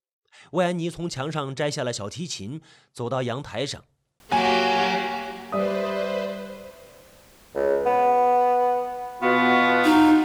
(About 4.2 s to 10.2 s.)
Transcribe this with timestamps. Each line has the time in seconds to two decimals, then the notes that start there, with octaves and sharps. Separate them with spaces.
4.32 F#3 A#3 F#4 G4 G#5
5.52 G3 B4 C5 D5 E5 D#6
7.55 C#2
7.86 B3
9.22 B2 B3 F4 F#4
9.85 D#4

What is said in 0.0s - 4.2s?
魏安妮从墙上摘下了小提琴，走到阳台上，